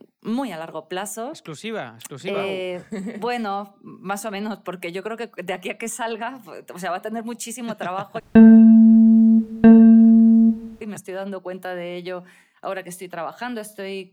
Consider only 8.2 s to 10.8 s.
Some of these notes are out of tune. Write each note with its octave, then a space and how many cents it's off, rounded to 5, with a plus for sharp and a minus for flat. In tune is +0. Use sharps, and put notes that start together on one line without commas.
A3 +30
A3 +45